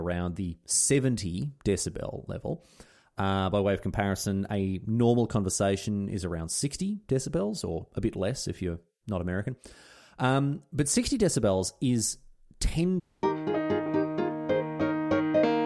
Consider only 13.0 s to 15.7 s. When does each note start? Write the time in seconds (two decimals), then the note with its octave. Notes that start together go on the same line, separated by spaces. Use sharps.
13.23 D#3 G4 A#4
13.47 F4 G#4
13.54 D#4
13.70 F4 G#4
13.86 D#3
13.94 D#4 G4
14.18 A#3 F4 G#4
14.49 D#3 G#4 C5
14.80 D#4 A#4 C#5
15.11 D#3 A#4 C#5
15.34 C5 D#5
15.43 A#3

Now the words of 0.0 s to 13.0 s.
around the 70 decibel level. Uh, by way of comparison, a normal conversation is around 60 decibels, or a bit less if you're not American. Um, but 60 decibels is 10